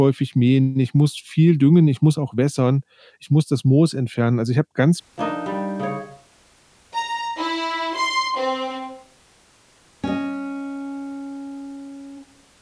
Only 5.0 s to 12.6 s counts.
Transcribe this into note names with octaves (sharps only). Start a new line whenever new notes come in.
F3 D4 D#4 A#4
G3
C#3 C#5
A#5
E4
C6
C4
C#4 D#5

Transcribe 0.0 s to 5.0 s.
häufig mähen. Ich muss viel düngen, ich muss auch wässern, ich muss das Moos entfernen. Also ich habe ganz